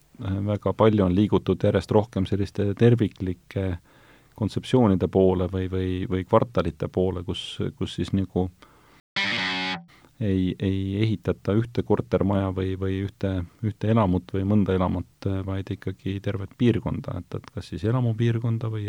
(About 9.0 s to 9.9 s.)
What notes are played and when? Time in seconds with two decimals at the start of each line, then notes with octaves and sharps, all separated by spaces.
9.17 G3
9.24 G2
9.31 A#2
9.38 F#2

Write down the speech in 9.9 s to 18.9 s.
ei, ei ehitata ühte kortermaja või, või ühte, ühte elamut või mõnda elamut, vaid ikkagi tervet piirkonda, et, et kas siis elamupiirkonda või